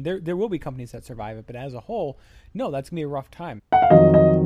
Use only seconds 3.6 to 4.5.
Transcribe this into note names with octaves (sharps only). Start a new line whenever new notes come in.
F#5
F5
F2 D#3 F#3 D#5
D#5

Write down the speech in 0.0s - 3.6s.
There there will be companies that survive it, but as a whole, no, that's gonna be a rough time.